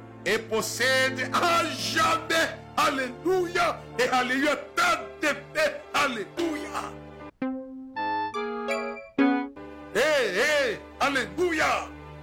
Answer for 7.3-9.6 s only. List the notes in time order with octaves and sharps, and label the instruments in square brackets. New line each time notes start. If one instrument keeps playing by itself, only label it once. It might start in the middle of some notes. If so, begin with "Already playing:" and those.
[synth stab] C4
[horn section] G#2 A5
[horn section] A#3 G#4 [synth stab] D6
[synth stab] C#5 E5 D7
[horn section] B3 [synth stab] C#4 G#4